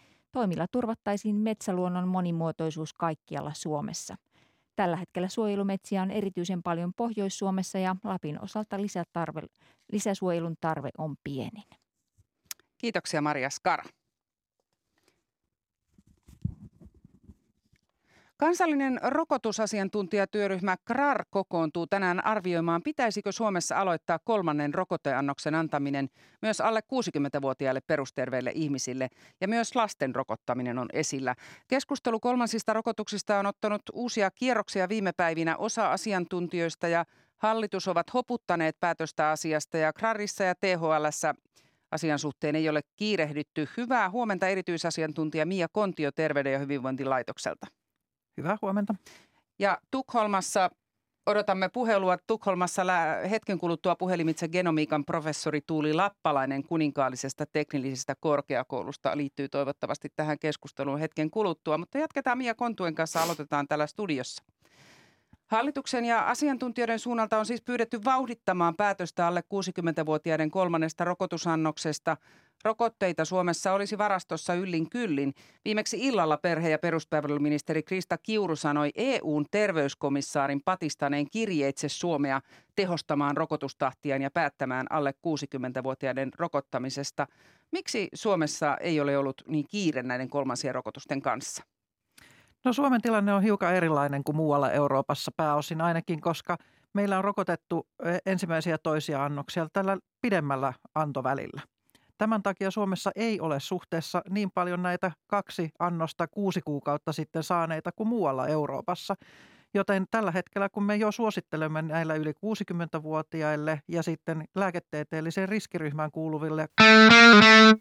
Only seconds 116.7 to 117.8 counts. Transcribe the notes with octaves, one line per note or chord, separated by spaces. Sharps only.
A3
A#3
G#3
A3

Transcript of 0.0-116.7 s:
Toimilla turvattaisiin metsäluonnon monimuotoisuus kaikkialla Suomessa. Tällä hetkellä suojelumetsiä on erityisen paljon Pohjois-Suomessa ja Lapin osalta lisätarve, lisäsuojelun tarve on pienin. Kiitoksia Maria Skara. Kansallinen rokotusasiantuntijatyöryhmä KRAR kokoontuu tänään arvioimaan, pitäisikö Suomessa aloittaa kolmannen rokoteannoksen antaminen myös alle 60-vuotiaille perusterveille ihmisille ja myös lasten rokottaminen on esillä. Keskustelu kolmansista rokotuksista on ottanut uusia kierroksia viime päivinä. Osa asiantuntijoista ja hallitus ovat hoputtaneet päätöstä asiasta ja KRARissa ja THLssä asian suhteen ei ole kiirehditty. Hyvää huomenta erityisasiantuntija Mia Kontio Terveyden ja hyvinvointilaitokselta. Hyvää huomenta. Ja Tukholmassa odotamme puhelua. Tukholmassa hetken kuluttua puhelimitse genomiikan professori Tuuli Lappalainen kuninkaallisesta teknillisestä korkeakoulusta liittyy toivottavasti tähän keskusteluun hetken kuluttua. Mutta jatketaan Mia Kontuen kanssa, aloitetaan täällä studiossa. Hallituksen ja asiantuntijoiden suunnalta on siis pyydetty vauhdittamaan päätöstä alle 60-vuotiaiden kolmannesta rokotusannoksesta. Rokotteita Suomessa olisi varastossa yllin kyllin. Viimeksi illalla perhe- ja peruspalveluministeri Krista Kiuru sanoi EUn terveyskomissaarin patistaneen kirjeitse Suomea tehostamaan rokotustahtiaan ja päättämään alle 60-vuotiaiden rokottamisesta. Miksi Suomessa ei ole ollut niin kiire näiden kolmansien rokotusten kanssa? No Suomen tilanne on hiukan erilainen kuin muualla Euroopassa pääosin ainakin, koska meillä on rokotettu ensimmäisiä toisia annoksia tällä pidemmällä antovälillä. Tämän takia Suomessa ei ole suhteessa niin paljon näitä kaksi annosta kuusi kuukautta sitten saaneita kuin muualla Euroopassa. Joten tällä hetkellä, kun me jo suosittelemme näillä yli 60-vuotiaille ja sitten lääketieteelliseen riskiryhmään kuuluville